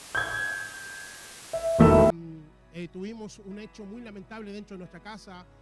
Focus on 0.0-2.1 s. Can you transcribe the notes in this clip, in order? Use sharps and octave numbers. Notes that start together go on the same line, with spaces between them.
G6 G#6
E5
E1 D#3 A3 E4 E6